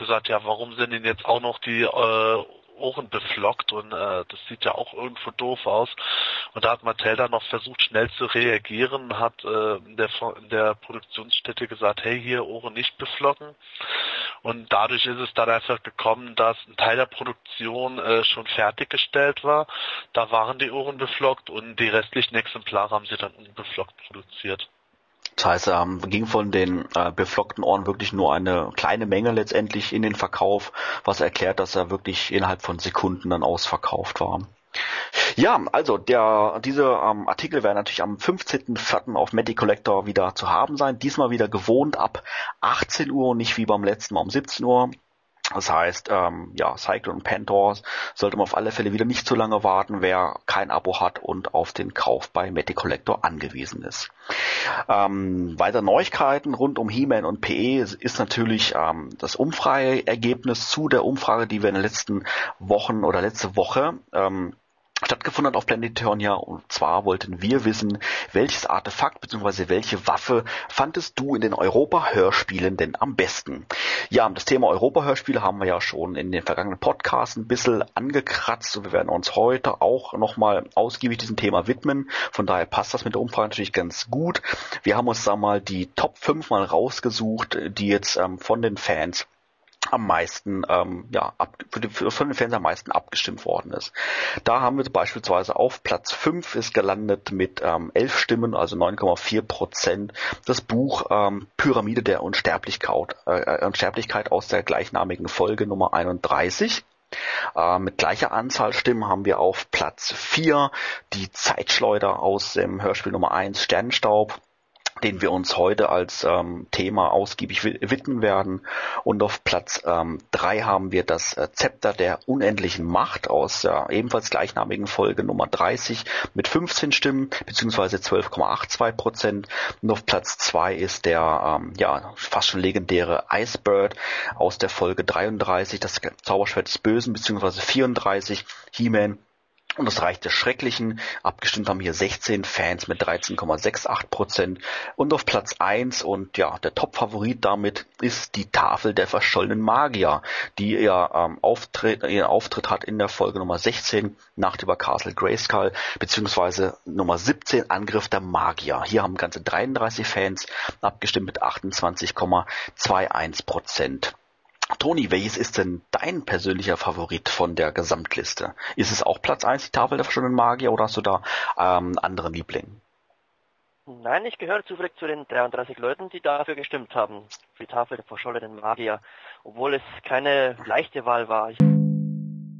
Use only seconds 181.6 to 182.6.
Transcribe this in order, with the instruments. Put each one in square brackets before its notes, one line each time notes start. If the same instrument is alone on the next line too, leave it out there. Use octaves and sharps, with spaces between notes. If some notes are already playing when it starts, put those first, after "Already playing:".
Already playing: [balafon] D#3 G#3 C#4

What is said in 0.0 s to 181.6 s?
gesagt, ja, warum sind denn jetzt auch noch die äh, Ohren beflockt und äh, das sieht ja auch irgendwo doof aus. Und da hat Mattel dann noch versucht, schnell zu reagieren, hat äh, in, der, der Produktionsstätte gesagt, hey, hier Ohren nicht beflocken. Und dadurch ist es dann einfach gekommen, dass ein Teil der Produktion äh, schon fertiggestellt war. Da waren die Ohren beflockt und die restlichen Exemplare haben sie dann unbeflockt produziert. Das heißt, ähm, ging von den äh, beflockten Ohren wirklich nur eine kleine Menge letztendlich in den Verkauf, was erklärt, dass er wirklich innerhalb von Sekunden dann ausverkauft war. Ja, also der diese ähm, Artikel werden natürlich am 15.04. auf Medi Collector wieder zu haben sein. Diesmal wieder gewohnt ab 18 Uhr und nicht wie beim letzten Mal um 17 Uhr. Das heißt, ähm, ja, Cyclone und Panthers sollte man auf alle Fälle wieder nicht zu lange warten, wer kein Abo hat und auf den Kauf bei Matty Collector angewiesen ist. Ähm, weitere Neuigkeiten rund um He-Man und PE ist natürlich ähm, das Umfrageergebnis zu der Umfrage, die wir in den letzten Wochen oder letzte Woche ähm, stattgefunden hat auf Planetonia und zwar wollten wir wissen, welches Artefakt bzw. welche Waffe fandest du in den Europa-Hörspielen denn am besten? Ja, das Thema Europa-Hörspiele haben wir ja schon in den vergangenen Podcasts ein bisschen angekratzt und wir werden uns heute auch nochmal ausgiebig diesem Thema widmen. Von daher passt das mit der Umfrage natürlich ganz gut. Wir haben uns da mal die Top 5 mal rausgesucht, die jetzt ähm, von den Fans am meisten, ähm, ja, ab, für die, für, von den Fans am meisten abgestimmt worden ist. Da haben wir beispielsweise auf Platz 5 ist gelandet mit ähm, 11 Stimmen, also 9,4 Prozent, das Buch ähm, Pyramide der Unsterblichkeit, äh, Unsterblichkeit aus der gleichnamigen Folge Nummer 31. Äh, mit gleicher Anzahl Stimmen haben wir auf Platz 4 die Zeitschleuder aus dem Hörspiel Nummer 1 Sternenstaub den wir uns heute als ähm, Thema ausgiebig widmen werden. Und auf Platz ähm, drei haben wir das äh, Zepter der unendlichen Macht aus der ebenfalls gleichnamigen Folge Nummer 30 mit 15 Stimmen beziehungsweise 12,82 Prozent. Und auf Platz zwei ist der ähm, ja fast schon legendäre Icebird aus der Folge 33, das Zauberschwert des Bösen beziehungsweise 34 He-Man und das Reich des Schrecklichen. Abgestimmt haben hier 16 Fans mit 13,68 Prozent. Und auf Platz 1 und ja, der Top-Favorit damit ist die Tafel der verschollenen Magier, die ihr ähm, Auftritt, ihren Auftritt hat in der Folge Nummer 16, Nacht über Castle Grayskull, beziehungsweise Nummer 17, Angriff der Magier. Hier haben ganze 33 Fans abgestimmt mit 28,21 Prozent. Toni, welches ist denn dein persönlicher Favorit von der Gesamtliste? Ist es auch Platz 1, die Tafel der verschwundenen Magier, oder hast du da ähm, anderen Liebling? Nein, ich gehöre zufällig zu den 33 Leuten, die dafür gestimmt haben, für die Tafel der verschollenen Magier. Obwohl es keine leichte Wahl war. Ich